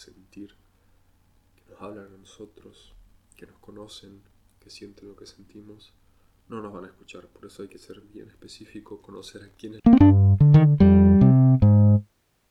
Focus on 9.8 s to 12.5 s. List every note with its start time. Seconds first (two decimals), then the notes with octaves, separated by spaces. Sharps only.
9.86 A#3
9.93 C4
10.00 G2 D4
10.40 D3
10.54 D#3
10.80 F2 G3
11.21 C3
11.62 G#2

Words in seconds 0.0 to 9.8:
sentir, que nos hablan a nosotros, que nos conocen, que sienten lo que sentimos, no nos van a escuchar. Por eso hay que ser bien específico, conocer a quiénes